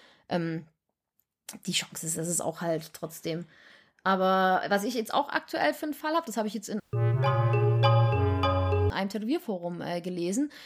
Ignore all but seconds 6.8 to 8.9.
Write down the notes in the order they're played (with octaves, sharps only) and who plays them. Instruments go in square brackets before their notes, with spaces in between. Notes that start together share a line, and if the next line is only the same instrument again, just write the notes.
[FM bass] A#2 [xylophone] G#4
[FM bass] C3
[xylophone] C#5 G#5 C6 D#6
[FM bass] A#2
[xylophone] G#4
C#5 G#5 C6 D#6
[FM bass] F#2 [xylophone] G#4
[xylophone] C#5 G#5 C6 D#6
G#4